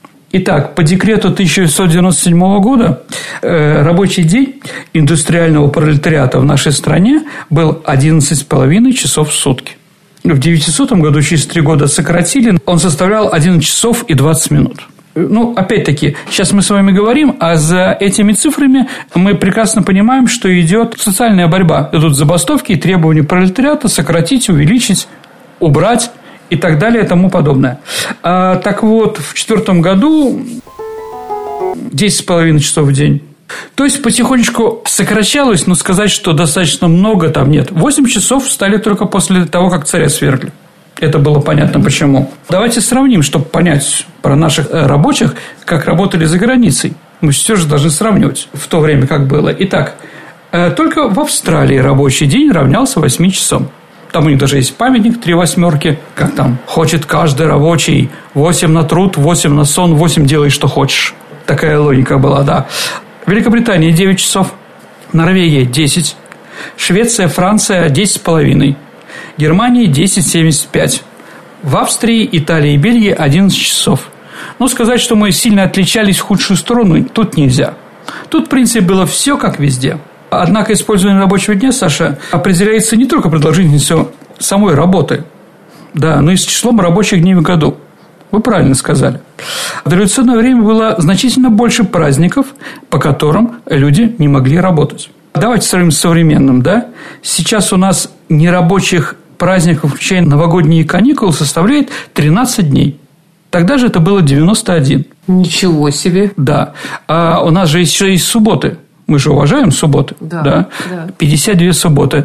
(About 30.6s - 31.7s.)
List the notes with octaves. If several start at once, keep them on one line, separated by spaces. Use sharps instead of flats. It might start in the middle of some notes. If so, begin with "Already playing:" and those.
C6
A4
B5
B3
G#4
F5
F#3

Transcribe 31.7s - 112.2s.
10,5 часов в день. То есть, потихонечку сокращалось, но сказать, что достаточно много там нет. 8 часов стали только после того, как царя свергли. Это было понятно почему. Давайте сравним, чтобы понять про наших э, рабочих, как работали за границей. Мы все же должны сравнивать в то время, как было. Итак, э, только в Австралии рабочий день равнялся 8 часам. Там у них даже есть памятник три восьмерки, как там хочет каждый рабочий восемь на труд, восемь на сон, восемь делай, что хочешь. Такая логика была, да. Великобритания 9 часов, Норвегия 10, Швеция, Франция 10,5, Германия 10,75, в Австрии, Италии и Бельгии 11 часов. Но сказать, что мы сильно отличались в худшую сторону, тут нельзя. Тут, в принципе, было все как везде. Однако использование рабочего дня, Саша, определяется не только продолжительностью самой работы, да, но и с числом рабочих дней в году. Вы правильно сказали. В революционное время было значительно больше праздников, по которым люди не могли работать. Давайте сравним с современным, да? Сейчас у нас нерабочих праздников, включая новогодние каникулы, составляет 13 дней. Тогда же это было 91. Ничего себе. Да. А у нас же еще есть субботы. Мы же уважаем субботы. Да, да? да. 52 субботы.